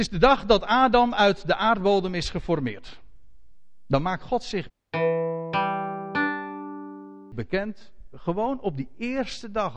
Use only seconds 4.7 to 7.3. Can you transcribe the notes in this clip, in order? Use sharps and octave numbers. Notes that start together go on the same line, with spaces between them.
E3
G3
D4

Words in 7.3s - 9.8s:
bekend, gewoon op die eerste dag